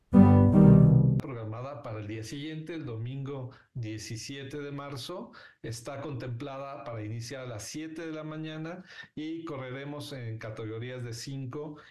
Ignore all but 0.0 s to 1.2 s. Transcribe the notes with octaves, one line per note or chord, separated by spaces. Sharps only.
G1 G2 G3 B3
C2 B2 D#3 G3